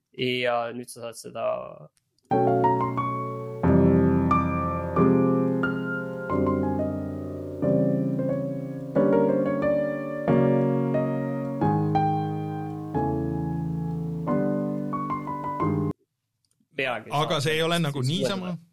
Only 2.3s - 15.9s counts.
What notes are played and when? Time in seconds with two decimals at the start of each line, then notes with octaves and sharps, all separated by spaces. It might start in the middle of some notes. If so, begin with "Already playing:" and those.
2.31 B2 F#3 A3 C#4 G5
2.47 F5
2.64 A#5
2.81 C6
2.97 C#6
3.63 F2 C3 E3 G3
4.31 D6
4.96 C3 F3 G#3 C4 D6
5.63 F6
6.30 F#2 D3 G3 C4 C6
6.47 C6
6.63 G#5
6.79 D#5
7.62 C#3 E3 G3 C4 D5
8.19 C5
8.29 C#5
8.95 D3 G3 A#3 C#4 B4
9.13 A#4
9.29 C5
9.46 C#5
9.62 D5
10.28 C#3 F#3 A#3 C#4
10.94 D#5
11.61 G#2 D#3 G#3 G#5
11.95 G5
12.94 E2 C#3 E3 A3 G#5
14.27 D3 G3 B3 D4 C6
14.93 C#6
15.10 C6
15.27 B5
15.44 B5
15.60 G2 D#3 G#3 C6